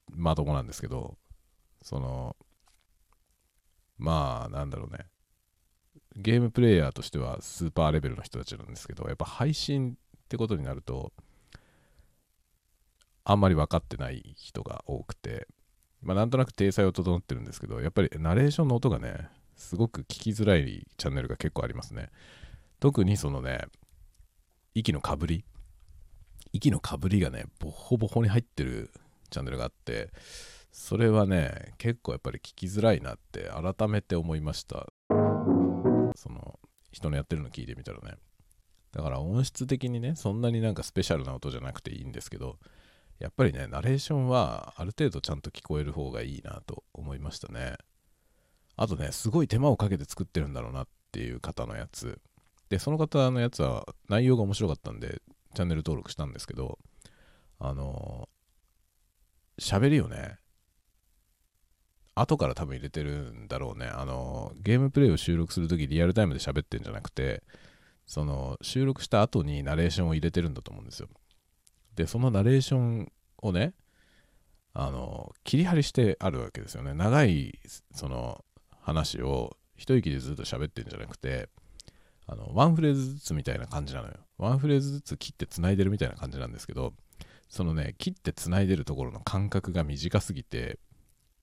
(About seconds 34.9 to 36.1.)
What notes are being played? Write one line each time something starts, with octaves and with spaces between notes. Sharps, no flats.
G#2 D#3 A#3
F#2 F3 B3
A#2 F#3 B3 D#4 F#4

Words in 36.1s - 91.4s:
その、人のやってるの聞いてみたらね。だから音質的にね、そんなになんかスペシャルな音じゃなくていいんですけど、やっぱりね、ナレーションはある程度ちゃんと聞こえる方がいいなと思いましたね。あとね、すごい手間をかけて作ってるんだろうなっていう方のやつ。で、その方のやつは内容が面白かったんで、チャンネル登録したんですけど、あの喋りをね、後から多分入れてるんだろうね。あの、ゲームプレイを収録するときリアルタイムで喋ってんじゃなくて、その、収録した後にナレーションを入れてるんだと思うんですよ。で、そのナレーションをね、あの、切り張りしてあるわけですよね。長い、その、話を一息でずっと喋ってんじゃなくて、あの、ワンフレーズずつみたいな感じなのよ。ワンフレーズずつ切って繋いでるみたいな感じなんですけど、そのね、切って繋いでるところの間隔が短すぎて、